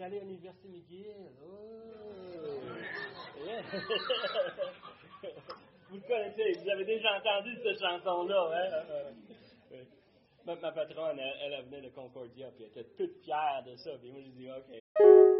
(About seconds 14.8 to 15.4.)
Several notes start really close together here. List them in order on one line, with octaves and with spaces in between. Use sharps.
D#5 G#4 F#4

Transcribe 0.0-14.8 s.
allé à l'Université McGill. Oh! vous le connaissez, vous avez déjà entendu cette chanson-là. Hein? Ma, patronne, elle, elle, venait de Concordia, puis elle était toute fière de ça. Puis moi, je dis, OK,